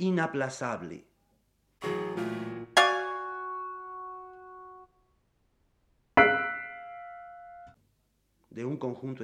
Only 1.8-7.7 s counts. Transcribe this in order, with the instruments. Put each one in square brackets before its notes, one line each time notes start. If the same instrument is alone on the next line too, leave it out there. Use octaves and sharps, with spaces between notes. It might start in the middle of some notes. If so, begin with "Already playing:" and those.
[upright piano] A1 F#3 C#6 [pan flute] G#4
[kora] A#2 [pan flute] A3
[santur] F#4 [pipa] D5 F5 G#5
[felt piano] F5 E6 F#6 B6 C7 D7